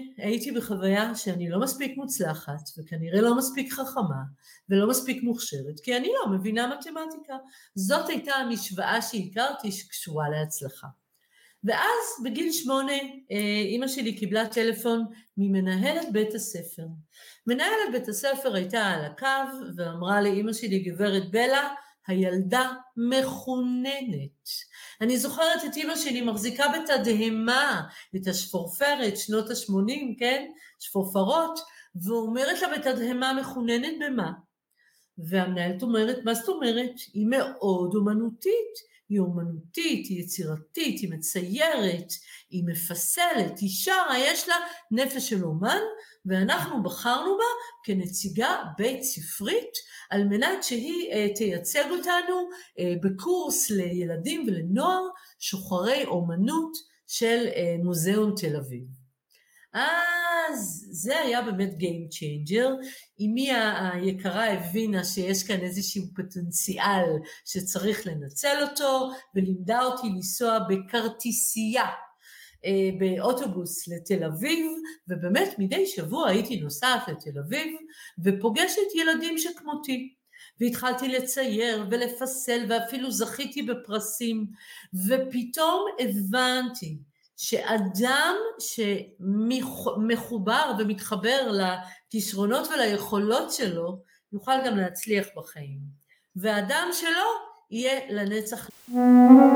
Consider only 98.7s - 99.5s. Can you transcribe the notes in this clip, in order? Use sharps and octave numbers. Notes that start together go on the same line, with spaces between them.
B3
C4
C#4